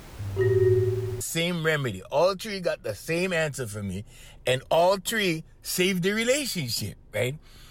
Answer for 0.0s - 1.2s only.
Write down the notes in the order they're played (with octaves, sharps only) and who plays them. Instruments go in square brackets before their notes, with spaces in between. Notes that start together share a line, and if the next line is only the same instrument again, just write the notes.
[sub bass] G2
[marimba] A2 F#4 A#6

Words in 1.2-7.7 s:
same remedy. All three got the same answer from me, and all three saved the relationship, right?